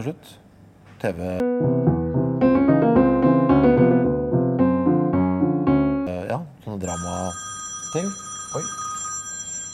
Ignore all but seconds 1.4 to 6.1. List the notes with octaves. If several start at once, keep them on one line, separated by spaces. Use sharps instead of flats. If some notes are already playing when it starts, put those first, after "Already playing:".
Already playing: B3
C3 E3
E2
C3 E3
C#2 C4
C#4
C#3 E3 D#4
A#3
C#2 C4
C#3 E3 C4
D2 C#4
B3
C3 F3 B3
B3
D2 B3
C3 F3
F#2 C4
D3 F3
F#2 C#4
D3 F3
D2 C#4